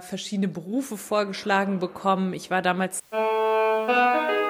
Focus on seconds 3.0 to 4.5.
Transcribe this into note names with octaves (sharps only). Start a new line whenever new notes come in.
A3
B3
D#4
G#4